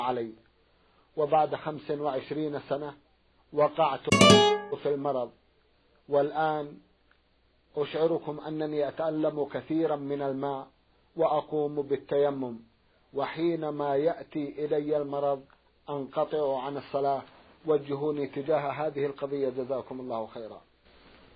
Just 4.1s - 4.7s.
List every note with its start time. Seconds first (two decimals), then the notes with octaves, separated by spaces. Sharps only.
4.12 C#5
4.21 D5
4.30 G#4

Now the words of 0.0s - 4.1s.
علي. وبعد خمس وعشرين سنة وقعت